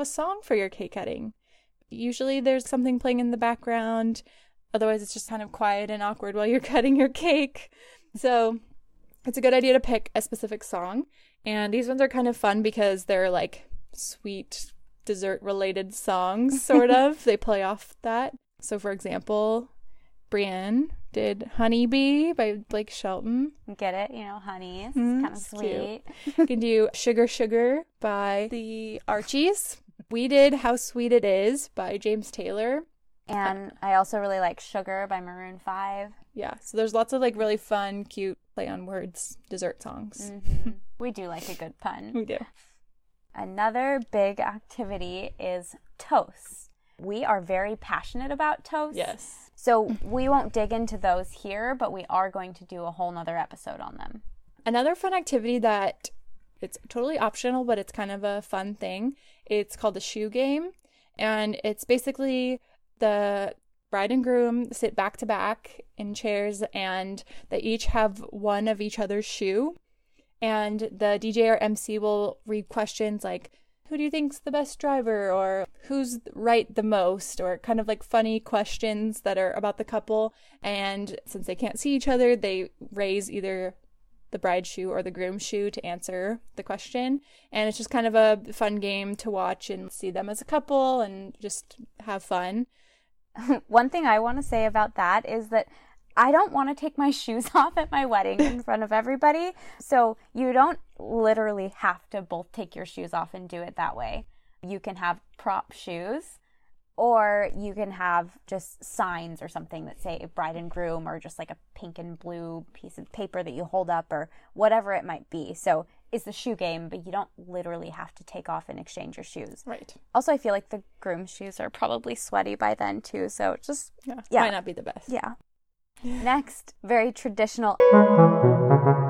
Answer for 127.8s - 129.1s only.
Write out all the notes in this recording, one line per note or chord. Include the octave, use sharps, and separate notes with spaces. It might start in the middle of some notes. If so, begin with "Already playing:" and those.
Already playing: B4 C#5
G#3
E3
B2
C#3
C#3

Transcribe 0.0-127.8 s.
a song for your cake cutting. Usually there's something playing in the background, otherwise, it's just kind of quiet and awkward while you're cutting your cake. So it's a good idea to pick a specific song. And these ones are kind of fun because they're like sweet dessert related songs, sort of. they play off that. So, for example, Brienne did Honeybee by Blake Shelton. Get it? You know, honey. It's mm, kind of sweet. you can do Sugar Sugar by the Archies. We did How Sweet It Is by James Taylor. And I also really like Sugar by Maroon 5. Yeah, so there's lots of like really fun, cute play on words dessert songs. Mm-hmm. we do like a good pun. We do. Another big activity is toasts. We are very passionate about toasts. Yes. So we won't dig into those here, but we are going to do a whole nother episode on them. Another fun activity that it's totally optional, but it's kind of a fun thing. It's called the shoe game. And it's basically the bride and groom sit back to back in chairs and they each have one of each other's shoe. And the DJ or MC will read questions like, who do you think's the best driver or who's right the most or kind of like funny questions that are about the couple? And since they can't see each other they raise either the bride's shoe or the groom's shoe to answer the question. And it's just kind of a fun game to watch and see them as a couple and just have fun. One thing i want to say about that is that I don't want to take my shoes off at my wedding in front of everybody. So you don't literally have to both take your shoes off and do it that way. You can have prop shoes or you can have just signs or something that say bride and groom or just like a pink and blue piece of paper that you hold up or whatever it might be. So it's the shoe game, but you don't literally have to take off and exchange your shoes. right Also, I feel like the groom's shoes are probably sweaty by then too. So it just, yeah, Yeah. might not be the best yeah. Next, very traditional